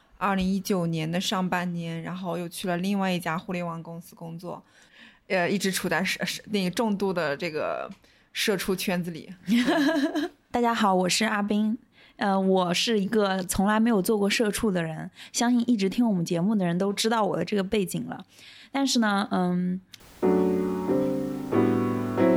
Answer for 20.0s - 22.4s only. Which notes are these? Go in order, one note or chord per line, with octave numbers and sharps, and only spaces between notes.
F#2 F#3 A3 D4 F#4
D3 G3 C4 G4
A2 G3 B3 D4 F#4
F#3 C4 E4